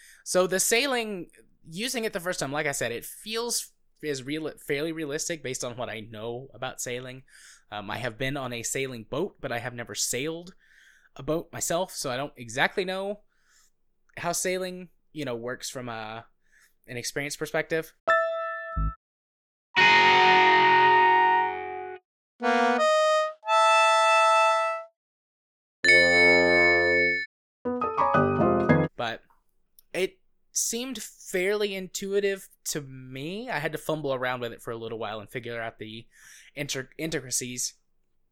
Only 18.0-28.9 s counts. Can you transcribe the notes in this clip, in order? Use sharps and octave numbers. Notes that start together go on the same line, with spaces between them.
E5 E6 A6
G#1
F#4 G#4 A#5
A#3 B3
D#5
E5 A5
F2 A6 C#7
B3
A4 D#6
C#5 G#5 A#5 B5 C#6 D6
G1 G4 D#6 F#6
F1 G#3 F4 G4 C5
F2 D#3 B4 G#6 C7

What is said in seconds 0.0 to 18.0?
So the sailing, using it the first time, like I said, it feels is real, fairly realistic based on what I know about sailing. Um, I have been on a sailing boat, but I have never sailed a boat myself, so I don't exactly know how sailing, you know, works from a an experience perspective.